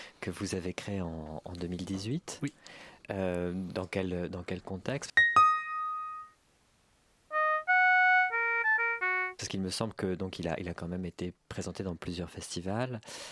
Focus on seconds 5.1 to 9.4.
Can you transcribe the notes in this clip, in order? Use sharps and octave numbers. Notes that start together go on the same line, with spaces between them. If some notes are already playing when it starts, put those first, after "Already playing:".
A#6
D#6
D#5
F#5
A#4
A5
A#4
F#4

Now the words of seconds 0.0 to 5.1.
que vous avez créé en, en 2018. Oui. Euh, dans quel dans quel contexte?